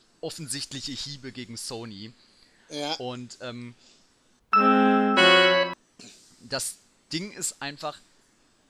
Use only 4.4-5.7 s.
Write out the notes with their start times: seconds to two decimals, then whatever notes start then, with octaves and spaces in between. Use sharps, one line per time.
4.53 G#3 C4 E6
5.17 F3 F#4 C#5 B5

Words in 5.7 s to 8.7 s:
das Ding ist einfach,